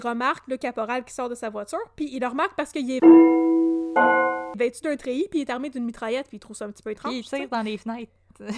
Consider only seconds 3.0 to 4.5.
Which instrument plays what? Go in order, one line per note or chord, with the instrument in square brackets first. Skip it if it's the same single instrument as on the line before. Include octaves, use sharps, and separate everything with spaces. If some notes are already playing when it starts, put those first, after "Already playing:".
[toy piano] E4 B4 F#5 B5
C5 F#5 A5 C6